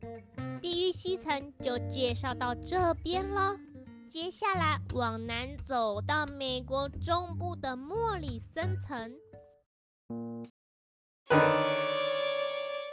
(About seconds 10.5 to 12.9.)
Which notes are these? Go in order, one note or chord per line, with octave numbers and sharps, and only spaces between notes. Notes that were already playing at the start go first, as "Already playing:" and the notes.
D3 D#3 B4 C#5 D5